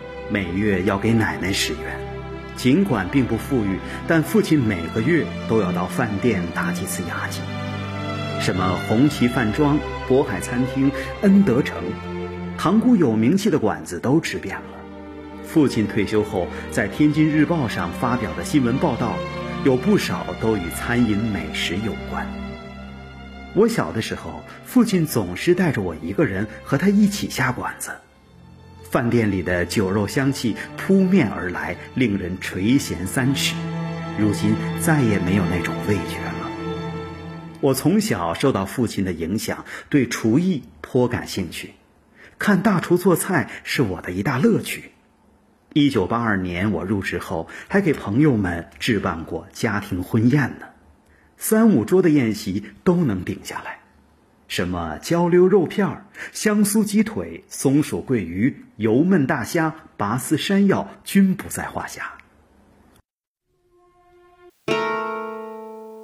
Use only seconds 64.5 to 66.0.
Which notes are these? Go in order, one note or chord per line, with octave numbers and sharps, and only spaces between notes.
A3 A#4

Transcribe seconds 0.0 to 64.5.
每月要给奶奶十元。尽管并不富裕，但父亲每个月都要到饭店打几次牙祭，什么红旗饭庄、渤海餐厅、恩德城，塘沽有名气的馆子都吃遍了。父亲退休后，在天津日报上发表的新闻报道，有不少都与餐饮美食有关。我小的时候，父亲总是带着我一个人和他一起下馆子，饭店里的酒肉香气扑面而来，令人垂涎三尺。如今再也没有那种味觉了。我从小受到父亲的影响，对厨艺颇感兴趣，看大厨做菜是我的一大乐趣。一九八二年我入职后，还给朋友们置办过家庭婚宴呢。三五桌的宴席都能顶下来，什么焦溜肉片、香酥鸡腿、松鼠桂鱼、油焖大虾、拔丝山药，均不在话下。